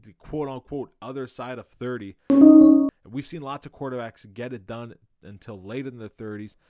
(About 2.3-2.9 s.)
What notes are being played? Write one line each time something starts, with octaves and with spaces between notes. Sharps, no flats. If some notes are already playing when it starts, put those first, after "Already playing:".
Already playing: C#4
D#4
C#4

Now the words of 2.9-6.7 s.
We've seen lots of quarterbacks get it done until late in the 30s.